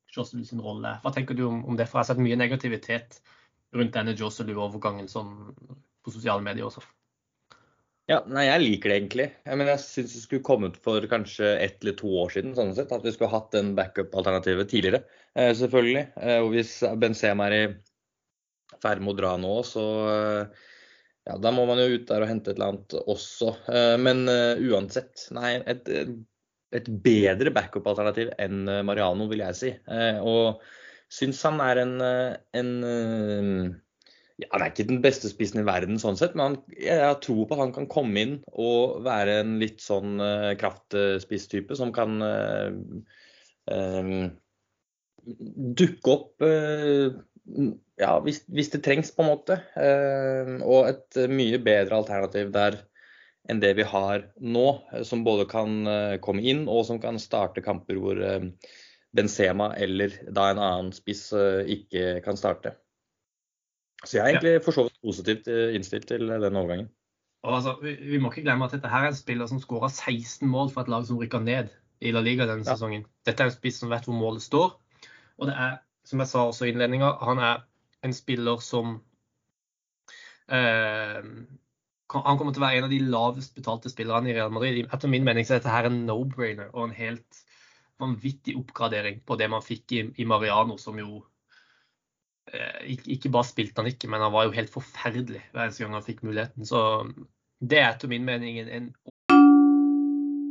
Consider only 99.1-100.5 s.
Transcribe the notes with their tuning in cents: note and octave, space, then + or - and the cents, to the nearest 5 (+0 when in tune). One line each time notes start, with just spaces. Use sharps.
D4 -40 F4 +0 F#5 +0